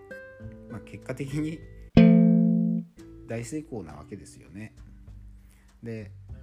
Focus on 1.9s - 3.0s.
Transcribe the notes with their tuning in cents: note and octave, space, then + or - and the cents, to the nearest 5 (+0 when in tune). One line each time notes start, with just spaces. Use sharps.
F3 -10 A3 +30